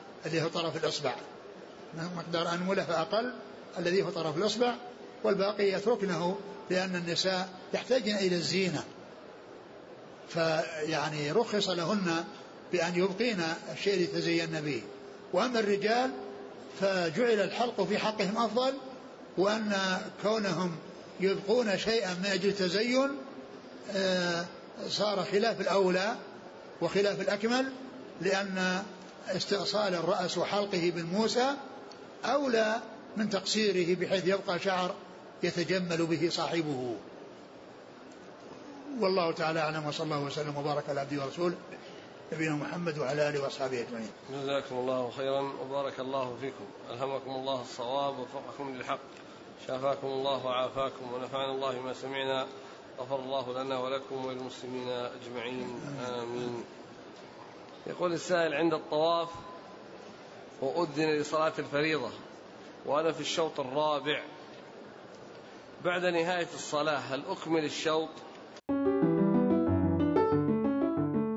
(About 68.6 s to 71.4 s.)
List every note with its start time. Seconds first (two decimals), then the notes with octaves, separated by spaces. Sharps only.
68.69 C#4
68.85 G4
69.02 E3
69.18 G3
69.34 B3
69.50 E4
69.67 F#2
69.83 E3
70.00 D4
70.16 A4
70.32 D3
70.48 A3
70.64 C#4
70.81 E4
70.97 D3
71.14 A3